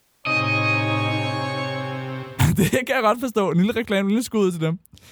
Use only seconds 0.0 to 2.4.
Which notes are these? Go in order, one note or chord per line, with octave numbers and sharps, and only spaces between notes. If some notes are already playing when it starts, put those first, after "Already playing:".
A2 C3 D#4 C#5 D#5 G#5 C#6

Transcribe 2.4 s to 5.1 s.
Ja, det kan jeg godt forstå. En lille reklame, en lille skud til dem.